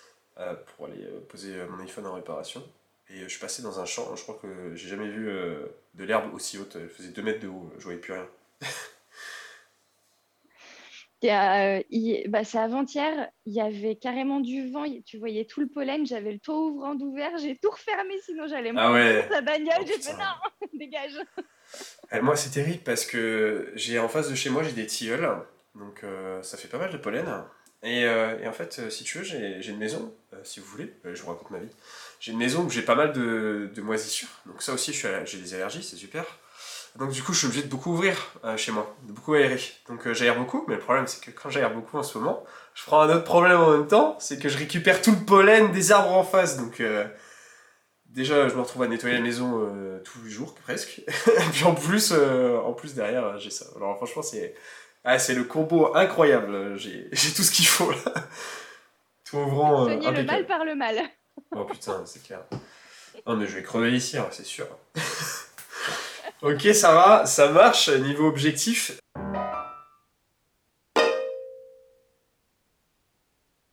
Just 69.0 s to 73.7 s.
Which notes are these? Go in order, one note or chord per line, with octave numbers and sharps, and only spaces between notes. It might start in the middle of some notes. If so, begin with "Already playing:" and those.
D#2 G3
D5 D#5 F5 F#5 B5
D6 E6
A#4 C5 D#5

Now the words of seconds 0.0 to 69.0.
pour aller poser mon iPhone en réparation. Et je suis passé dans un champ, je crois que j'ai jamais vu de l'herbe aussi haute, elle faisait 2 mètres de haut, je voyais plus rien. Euh, bah, c'est avant-hier, il y avait carrément du vent, tu voyais tout le pollen, j'avais le toit ouvrant d'ouvert, j'ai tout refermé, sinon j'allais ah ouais. sur sa bagnole, oh, j'ai fait non, dégage. Eh, moi, c'est terrible parce que j'ai en face de chez moi, j'ai des tilleuls, donc euh, ça fait pas mal de pollen. Et, euh, et en fait, si tu veux, j'ai une maison, si vous voulez, je vous raconte ma vie. J'ai une maison où j'ai pas mal de, de moisissures, donc ça aussi, j'ai des allergies, c'est super. Donc du coup, je suis obligé de beaucoup ouvrir euh, chez moi, de beaucoup aérer. Donc euh, j'aère beaucoup, mais le problème c'est que quand j'aère beaucoup en ce moment, je prends un autre problème en même temps, c'est que je récupère tout le pollen des arbres en face. Donc euh, déjà, je me retrouve à nettoyer la maison tous les jours presque. Et puis en plus, en plus derrière, j'ai ça. Alors franchement, c'est ah, c'est le combo incroyable. J'ai tout ce qu'il faut là. Tout ouvrant. Soigner le mal par le mal. oh putain, c'est clair. Non mais je vais crever ici, hein, c'est sûr. Ok, va, ça marche niveau objectif.